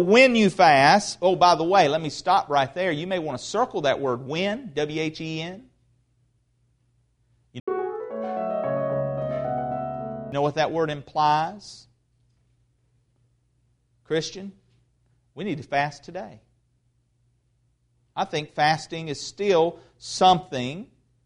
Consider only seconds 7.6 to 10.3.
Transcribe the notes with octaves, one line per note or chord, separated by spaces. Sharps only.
F#4
G#4
A4
B4
A3 C#5
F#5
F#3 E5
D#5
C#3 C#5
D#5
C#2 C#5
B2 D#5
E5
B2 F#5
F#5
B2 E5
A3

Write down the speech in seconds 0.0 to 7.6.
when you fast, oh, by the way, let me stop right there. You may want to circle that word when, W H E N. You